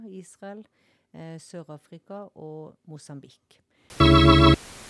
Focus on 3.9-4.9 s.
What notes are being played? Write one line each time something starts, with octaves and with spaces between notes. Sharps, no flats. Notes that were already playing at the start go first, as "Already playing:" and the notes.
D2 C#3 E4 C#6 E6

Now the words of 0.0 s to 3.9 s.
Israel, Sør-Afrika og Mosambik.